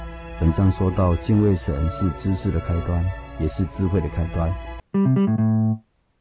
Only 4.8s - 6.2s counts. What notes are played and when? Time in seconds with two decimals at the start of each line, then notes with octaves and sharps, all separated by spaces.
4.94 G3
5.05 C3
5.16 G3
5.27 A2
5.38 A2